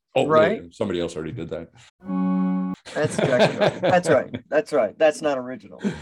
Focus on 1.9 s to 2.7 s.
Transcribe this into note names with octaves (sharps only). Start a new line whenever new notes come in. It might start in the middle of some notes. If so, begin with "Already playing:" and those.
F#3 C#4